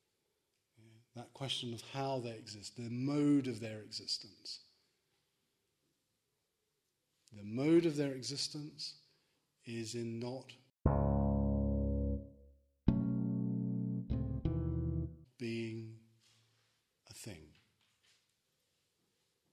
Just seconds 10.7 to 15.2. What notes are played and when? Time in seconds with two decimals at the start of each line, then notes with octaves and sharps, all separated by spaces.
10.85 C#2 G#2
12.88 B2 F#3 A3 C#4
14.10 C#2 A2 C3
14.45 D#2 B2 D#3 E3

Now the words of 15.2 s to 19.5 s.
being a thing.